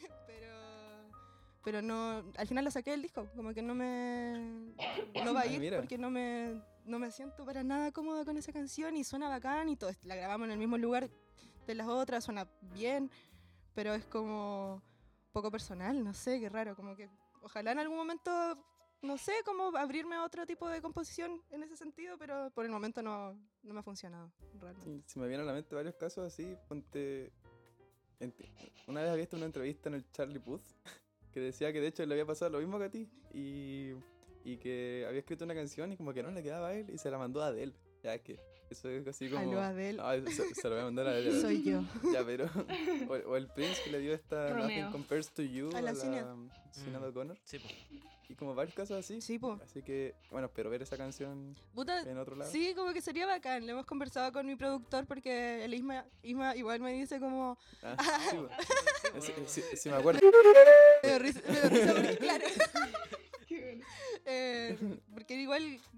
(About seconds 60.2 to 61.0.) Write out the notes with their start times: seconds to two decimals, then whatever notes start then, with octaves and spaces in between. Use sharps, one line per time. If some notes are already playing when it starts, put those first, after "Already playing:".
60.22 G4
60.32 A#4
60.43 G#4
60.54 C#5
60.65 D5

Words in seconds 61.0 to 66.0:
Me dio risa, me dio risa porque, claro. Eh, porque igual,